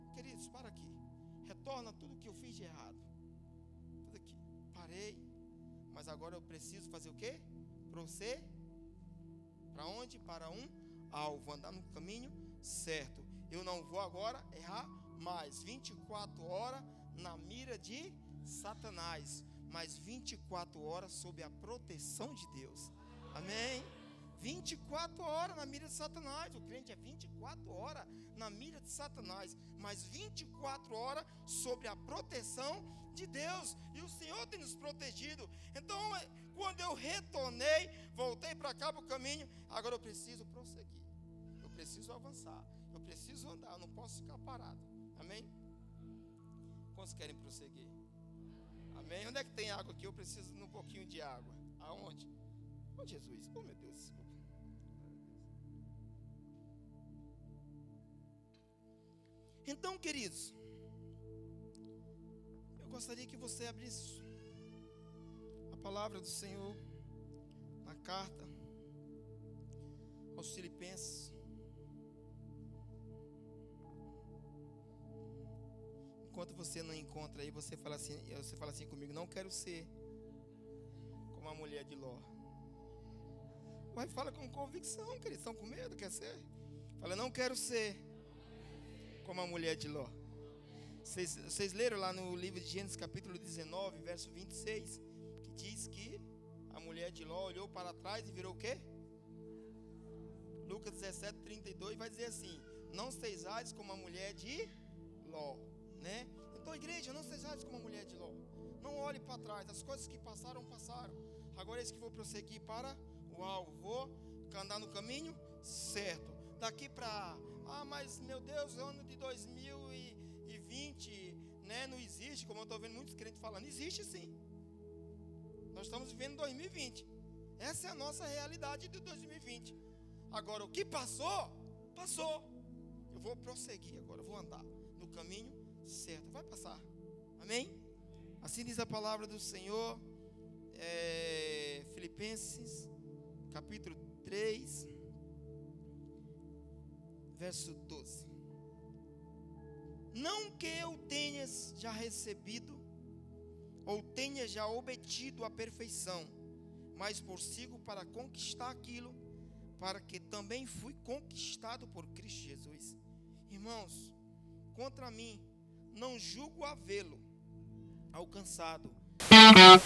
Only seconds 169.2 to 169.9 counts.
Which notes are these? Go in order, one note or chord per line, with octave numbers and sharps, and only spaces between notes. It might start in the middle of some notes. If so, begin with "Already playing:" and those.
A3
F#3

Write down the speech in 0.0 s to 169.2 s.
Queridos, para aqui. Retorna tudo que eu fiz de errado. Tudo aqui. Parei. Mas agora eu preciso fazer o quê? Você? Para onde? Para um alvo. Andar no caminho certo. Eu não vou agora errar mais. 24 horas na mira de Satanás, mas 24 horas sob a proteção de Deus. Amém? 24 horas na mira de Satanás. O crente é 24 horas na mira de Satanás, mas 24 horas sobre a proteção de Deus. E o Senhor tem nos protegido. Então, quando eu retornei, voltei para cá para o caminho, agora eu preciso prosseguir preciso avançar, eu preciso andar, eu não posso ficar parado. Amém? Quantos querem prosseguir? Amém? Onde é que tem água aqui? Eu preciso de um pouquinho de água. Aonde? Oh, Jesus. Oh, meu Deus, desculpa. Então, queridos, eu gostaria que você abrisse a palavra do Senhor na carta aos Filipenses. Enquanto você não encontra aí, você fala assim, você fala assim comigo, não quero ser como a mulher de Ló. Mas fala com convicção, que eles estão com medo, quer ser? Fala, não quero ser como a mulher de Ló. Vocês, vocês leram lá no livro de Gênesis capítulo 19, verso 26, que diz que a mulher de Ló olhou para trás e virou o quê? Lucas 17, 32 vai dizer assim: Não sejais como a mulher de Ló né? Então, igreja, não sejais como a mulher de Ló. Não olhe para trás. As coisas que passaram, passaram. Agora é isso que vou prosseguir para o alvo. Vou andar no caminho certo. Daqui para. Ah, mas meu Deus, ano de 2020, né? Não existe, como eu estou vendo muitos crentes falando. Existe sim. Nós estamos vivendo 2020. Essa é a nossa realidade de 2020. Agora, o que passou, passou. Eu vou prosseguir agora, vou andar no caminho certo. Vai passar. Amém? Assim diz a palavra do Senhor. É, Filipenses, capítulo 3, verso 12. Não que eu tenhas já recebido, ou tenha já obtido a perfeição, mas prossigo para conquistar aquilo, para que também fui conquistado por Cristo Jesus. Irmãos, contra mim não julgo havê-lo alcançado,